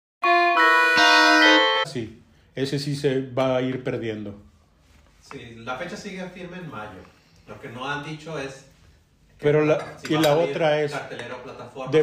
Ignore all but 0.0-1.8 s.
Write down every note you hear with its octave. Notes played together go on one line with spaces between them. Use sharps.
F4 C#6
E4 A#4 B4 E6 A#6
D#4 F5
A4 C5 B6 G7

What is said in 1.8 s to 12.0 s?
sí. Ese sí se va a ir perdiendo. Sí, la fecha sigue firme en mayo. Lo que no han dicho es. que Pero la- si y la otra es, ¿De